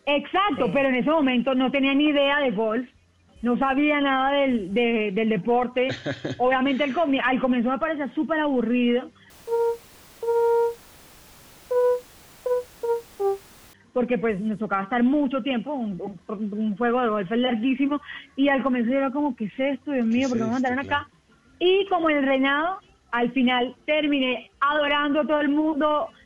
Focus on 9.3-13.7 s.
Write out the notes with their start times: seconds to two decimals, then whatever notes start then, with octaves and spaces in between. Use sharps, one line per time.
9.48 A#4
10.23 A#4
11.71 B4
12.46 B4
12.84 A#4
13.20 G4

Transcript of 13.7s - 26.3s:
porque pues nos tocaba estar mucho tiempo, un, un- un juego de golf es larguísimo y al comienzo yo era como, ¿qué es esto, Dios mío? ¿Por qué me mandaron acá? Claro. Y como el reinado, al final terminé adorando a todo el mundo.